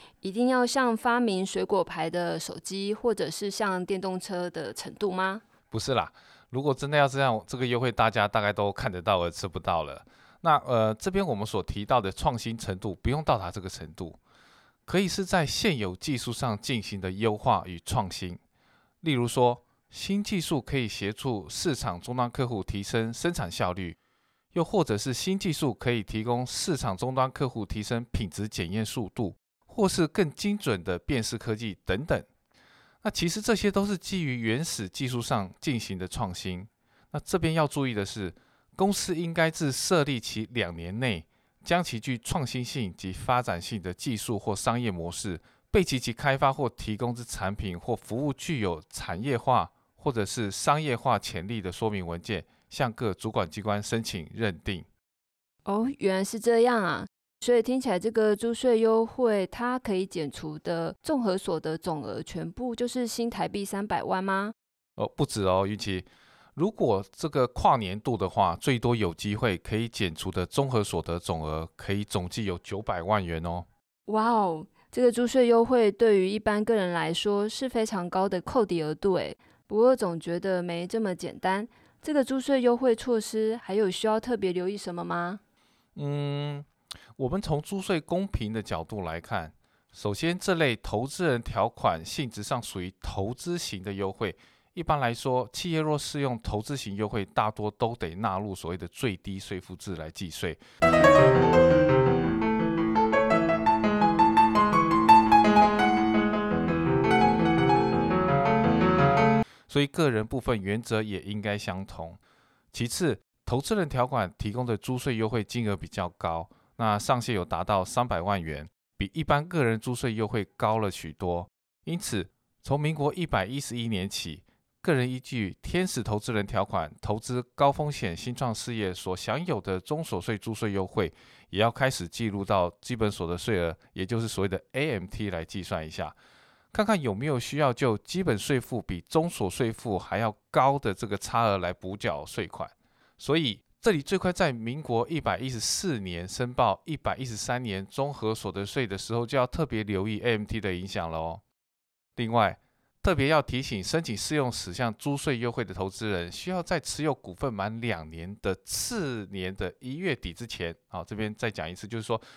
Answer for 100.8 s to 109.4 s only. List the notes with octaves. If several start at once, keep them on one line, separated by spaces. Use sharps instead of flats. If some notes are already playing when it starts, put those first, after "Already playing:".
E2 E5
D#5
D#3 C#5
C3 D#5
E2
A4
E2 C5
D#3
C3
E2
A2
A3
E3
A2
A2 A4
A3 C#5
E3 E5
A2 E5
A2 A5
G#3
E3 G#5
A2 A5
A2 A5
G#3 C6
E3 C#6
A2 C6
A2 A5
A2
G#5
G#3
G#5
G#3
A2 F#5
A2
G#3
G#3
E2
E3
C3
A3
F#5
E2 G#5
E3
F#5
C3 F#5
G#5
A3
E2
F#3
C#3
A3
E2
F#3
C#3
A3